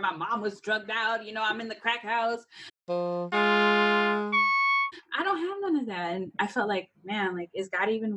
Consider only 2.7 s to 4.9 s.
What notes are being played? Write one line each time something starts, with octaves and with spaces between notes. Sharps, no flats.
F3
G#3 F4
C#6